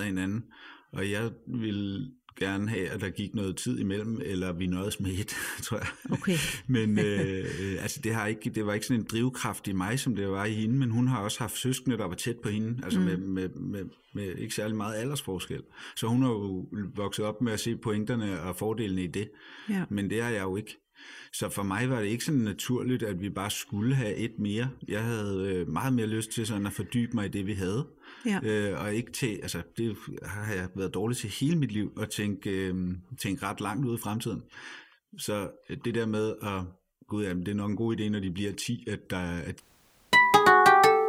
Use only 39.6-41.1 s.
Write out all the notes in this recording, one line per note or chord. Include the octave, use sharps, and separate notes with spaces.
B5
G#4
F#4
G4
A4